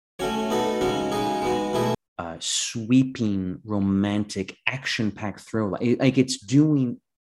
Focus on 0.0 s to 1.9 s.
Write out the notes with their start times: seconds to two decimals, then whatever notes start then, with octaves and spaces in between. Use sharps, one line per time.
0.19 A3 C#4 F#4 C#5
0.50 B3 D#4 F#4 A4
0.81 C#3 G#3 C#4 F#4
1.12 C#3 G#3 D#4 G#4
1.42 G#3 B3 F#4
1.73 B2 A3 E4 G#4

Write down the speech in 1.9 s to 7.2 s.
uh, sweeping, romantic, action-packed thriller. It- like it's doing